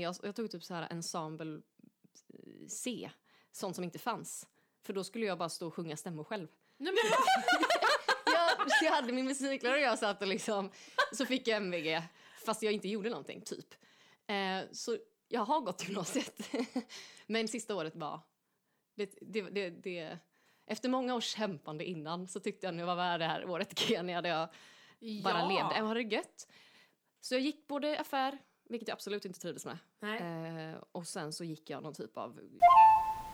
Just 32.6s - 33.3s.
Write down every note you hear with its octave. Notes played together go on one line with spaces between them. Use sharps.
F5
C6
A5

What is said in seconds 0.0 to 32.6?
Jag, jag tog typ så här ensemble eh, C, sånt som inte fanns. För då skulle jag bara stå och sjunga stämmor själv. Nej, men, jag, jag hade min musiklärare och jag satt och liksom, så fick jag MVG fast jag inte gjorde någonting typ. Eh, så jag har gått gymnasiet. Men sista året var, det, det, det, det, efter många års kämpande innan så tyckte jag nu var värd det här året i Kenya där jag bara Ja. levde. Jag hade det gött. Så jag gick både affär, vilket jag absolut inte trivdes med. Eh, och sen så gick jag någon typ av